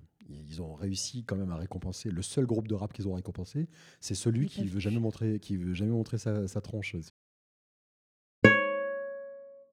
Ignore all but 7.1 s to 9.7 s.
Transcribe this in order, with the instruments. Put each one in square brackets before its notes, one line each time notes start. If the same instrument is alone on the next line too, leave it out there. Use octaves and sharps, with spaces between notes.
[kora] C#5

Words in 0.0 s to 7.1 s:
ils ont réussi quand même à récompenser. Le seul groupe de rap qu'ils ont récompensé, c'est celui qui veut jamais montrer, qui veut jamais montrer sa, tronche.